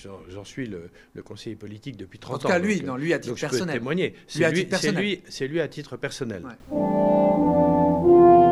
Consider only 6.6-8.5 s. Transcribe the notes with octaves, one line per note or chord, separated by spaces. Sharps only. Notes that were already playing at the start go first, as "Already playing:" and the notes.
G2 E3 A3 C4 D4
F2 E3 B3 D4
E2 C3 F3 B3 F4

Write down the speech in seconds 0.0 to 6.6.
j'en suis le, conseiller politique depuis 30 ans. En tout cas, lui, non, lui à titre personnel. Je témoigner. C'est lui, lui, lui, à titre personnel.